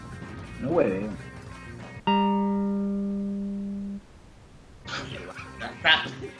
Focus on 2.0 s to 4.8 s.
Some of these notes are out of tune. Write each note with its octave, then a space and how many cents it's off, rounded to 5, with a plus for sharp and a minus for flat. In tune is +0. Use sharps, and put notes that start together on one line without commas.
G3 +30 A#5 +0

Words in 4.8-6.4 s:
Está,